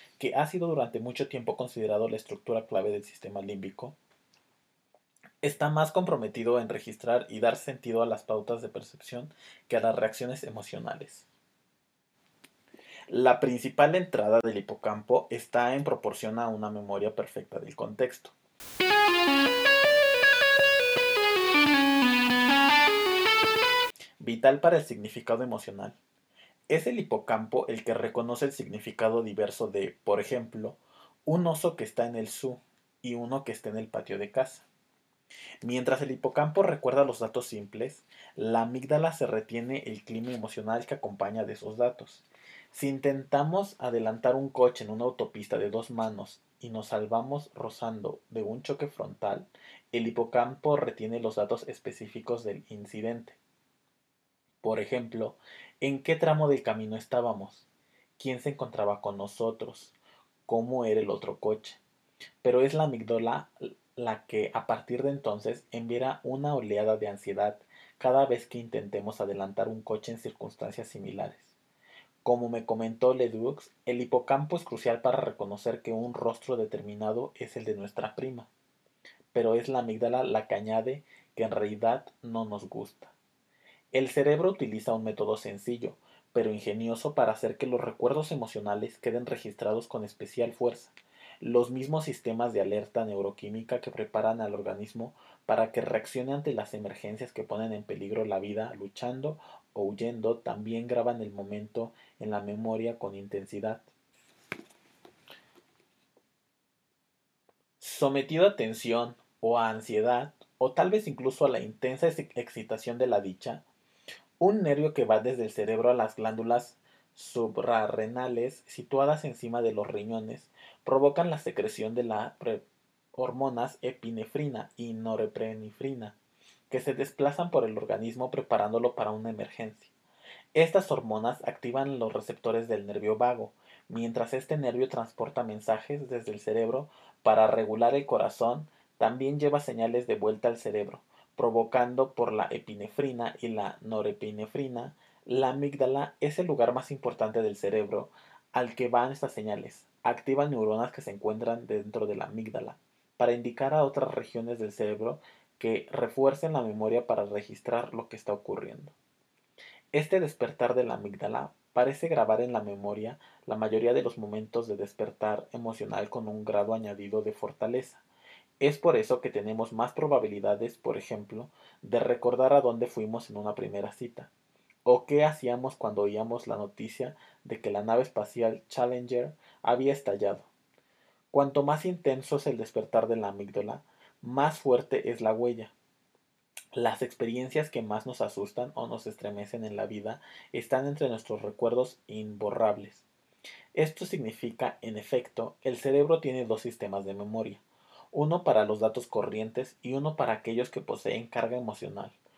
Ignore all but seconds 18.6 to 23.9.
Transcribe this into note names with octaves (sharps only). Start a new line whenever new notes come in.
F#4
G#4
F4
C#4
B4
C#5
D5
C#5
B4
C#5
B4
C#5
C#5
B4
B4
G#4
F#4
D4
D4
C#4
B3
B3
C#4
D4
G#4
F#4
A4
A4
A4
B4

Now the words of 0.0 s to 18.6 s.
que ha sido durante mucho tiempo considerado la estructura clave del sistema límbico, está más comprometido en registrar y dar sentido a las pautas de percepción que a las reacciones emocionales. La principal entrada del hipocampo está en proporción a una memoria perfecta del contexto,